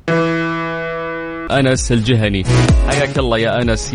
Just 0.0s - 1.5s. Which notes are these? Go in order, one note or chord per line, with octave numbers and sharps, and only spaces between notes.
E3